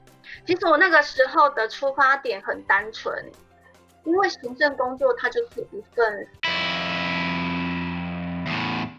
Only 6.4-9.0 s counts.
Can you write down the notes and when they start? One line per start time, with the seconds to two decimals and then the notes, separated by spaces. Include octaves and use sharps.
6.45 F2 E4
8.46 E2 A2